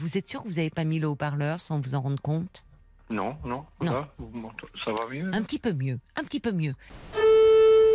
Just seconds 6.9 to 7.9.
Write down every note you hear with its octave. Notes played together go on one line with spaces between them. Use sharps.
A4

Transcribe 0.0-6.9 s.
Vous êtes sûr que vous n'avez pas mis le haut-parleur sans vous en rendre compte? Non, non, Non. Ça va mieux? Un petit peu mieux, un petit peu mieux.